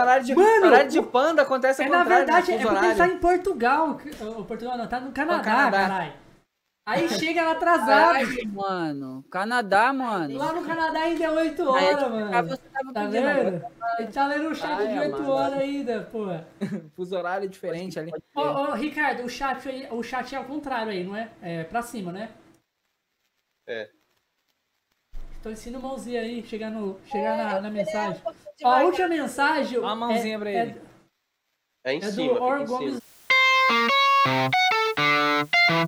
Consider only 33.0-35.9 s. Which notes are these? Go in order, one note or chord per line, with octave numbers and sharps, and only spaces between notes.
C5
A#3
C#5
C3
F#5
A4
D3
F5
E3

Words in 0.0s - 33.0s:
horário de, mano, horário de panda acontece É na contrário, verdade, né? é porque ele tá em Portugal. O Portugal não, tá no Canadá, Canadá. caralho. Aí chega lá atrasado. Caralho, mano. Canadá, mano. Lá no Canadá ainda é 8 Aí, horas, tipo, mano. você tava Tá pedindo vendo? Ele tá lendo o chat Ai, de 8 amado. horas ainda, pô. Fuso horário diferente ali. Ô, ô, Ricardo, o chat, aí, o chat é ao contrário aí, não é? É pra cima, né? É. Então ensina o mãozinha aí, chegar, no, chegar na, na mensagem. Ó, a última mensagem. Dá uma mãozinha é, pra é- ele. É em É, cima, do Or Gomes